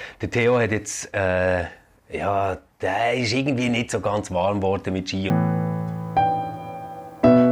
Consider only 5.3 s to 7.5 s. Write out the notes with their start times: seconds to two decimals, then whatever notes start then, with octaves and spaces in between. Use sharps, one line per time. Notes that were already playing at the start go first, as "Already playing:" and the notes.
Already playing: A2 E3 B3
6.17 G5
7.23 B2 B3 E5